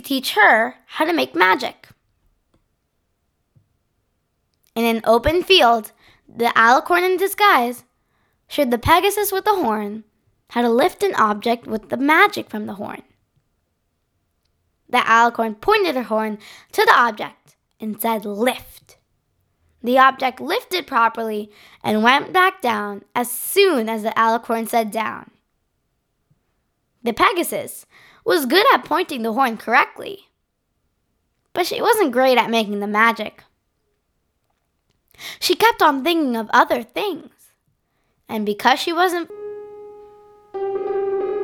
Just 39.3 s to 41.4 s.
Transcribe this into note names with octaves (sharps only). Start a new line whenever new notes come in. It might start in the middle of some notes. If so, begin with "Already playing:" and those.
Already playing: G#4
G4
G#4
G4
G4
G#4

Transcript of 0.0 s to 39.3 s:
teach her how to make magic. In an open field, the alicorn in disguise showed the Pegasus with the horn how to lift an object with the magic from the horn. The alicorn pointed her horn to the object and said, Lift. The object lifted properly and went back down as soon as the alicorn said down. The Pegasus was good at pointing the horn correctly, but she wasn't great at making the magic. She kept on thinking of other things, and because she wasn't